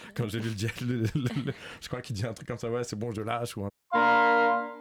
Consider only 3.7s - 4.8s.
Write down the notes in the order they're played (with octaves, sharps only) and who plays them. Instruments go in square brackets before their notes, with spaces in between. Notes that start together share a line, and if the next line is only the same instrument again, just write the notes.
[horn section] A#3 D4 A#4 F5 B5 C6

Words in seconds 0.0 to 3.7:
Quand j'ai lu le dialogue, je crois qu'il dit un truc comme ça, ouais, c'est bon, je lâche, ou un